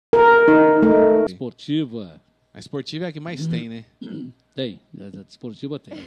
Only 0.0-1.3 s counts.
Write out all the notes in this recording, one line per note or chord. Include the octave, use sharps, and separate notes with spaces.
A#4
D#4
A3